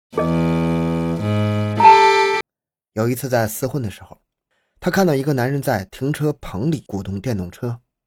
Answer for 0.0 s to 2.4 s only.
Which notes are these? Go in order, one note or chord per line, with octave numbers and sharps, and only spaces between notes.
E2 G#4 D#5
G#2
G4 A4 A5 A#5